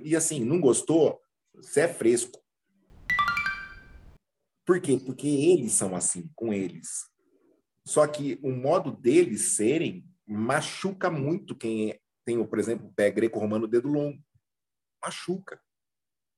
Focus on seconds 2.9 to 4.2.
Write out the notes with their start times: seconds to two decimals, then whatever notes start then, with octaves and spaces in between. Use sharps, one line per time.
3.10 B6
3.19 D6
3.28 F6
3.37 D7
3.46 G6